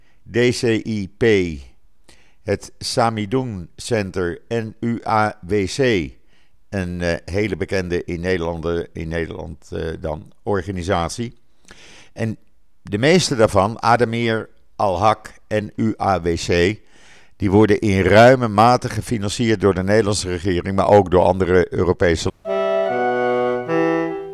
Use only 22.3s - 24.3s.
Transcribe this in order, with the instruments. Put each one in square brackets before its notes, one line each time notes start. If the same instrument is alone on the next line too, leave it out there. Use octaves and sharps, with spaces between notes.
[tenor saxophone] G3 [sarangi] E5
[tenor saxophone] B2 [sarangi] F#5
[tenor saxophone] E3 [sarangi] G4